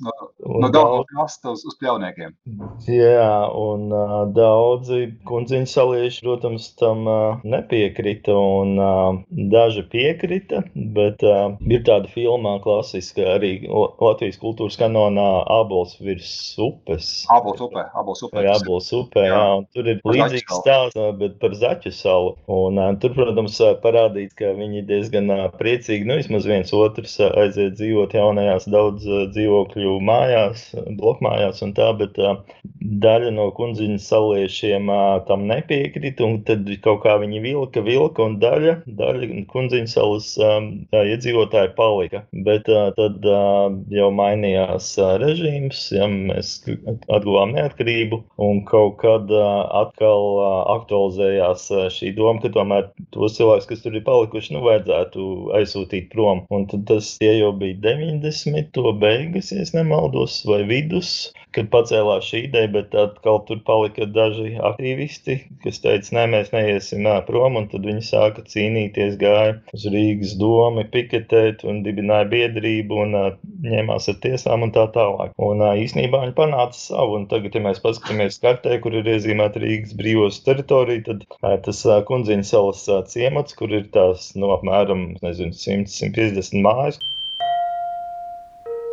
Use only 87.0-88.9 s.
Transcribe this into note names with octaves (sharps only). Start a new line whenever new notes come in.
G7
F5
A#4